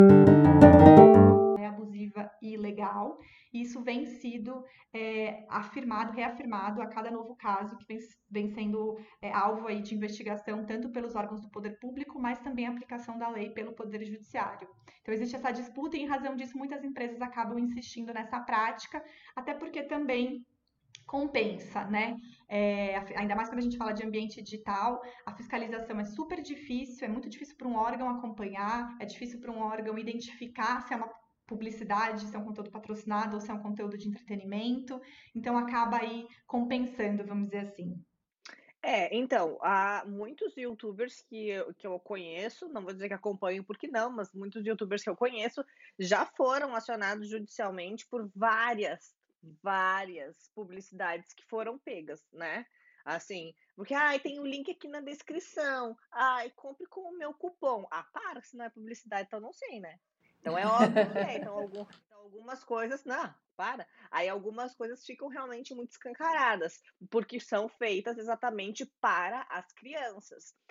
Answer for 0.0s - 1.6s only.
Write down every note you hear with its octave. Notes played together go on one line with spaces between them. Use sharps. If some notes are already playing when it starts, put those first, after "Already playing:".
Already playing: G3
D3
D3 D#4
F2
F2 D4
D4
D#3
D#4
A3 G4
G2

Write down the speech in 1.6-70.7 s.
é abusiva e ilegal, e isso vem sido é, afirmado, reafirmado a cada novo caso que vem vem sendo é, alvo aí de investigação tanto pelos órgãos do poder público, mas também a aplicação da lei pelo poder judiciário. Então existe essa disputa e em razão disso muitas empresas acabam insistindo nessa prática, até porque também compensa, né? É, ainda mais quando a gente fala de ambiente digital, a fiscalização é super difícil, é muito difícil para um órgão acompanhar, é difícil para um órgão identificar se é uma publicidade, se é um conteúdo patrocinado ou se é um conteúdo de entretenimento. Então acaba aí compensando, vamos dizer assim. É, então, há muitos youtubers que eu, que eu conheço, não vou dizer que acompanho porque não, mas muitos youtubers que eu conheço já foram acionados judicialmente por várias, várias publicidades que foram pegas, né? Assim, porque, ai, tem o um link aqui na descrição, ai, compre com o meu cupom. Ah, para, se não é publicidade, então não sei, né? Então é óbvio que é. Então, algum, então, algumas coisas, não, para. Aí algumas coisas ficam realmente muito escancaradas, porque são feitas exatamente para as crianças.